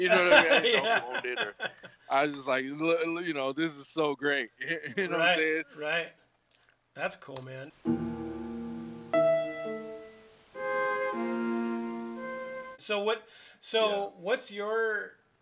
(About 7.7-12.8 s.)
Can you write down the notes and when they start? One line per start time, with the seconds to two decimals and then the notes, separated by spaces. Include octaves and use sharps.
7.85 D#2 A#2 E3
9.13 D#3 E5
9.65 A3
10.57 G#4 C5
11.16 A#3 F4
12.18 C5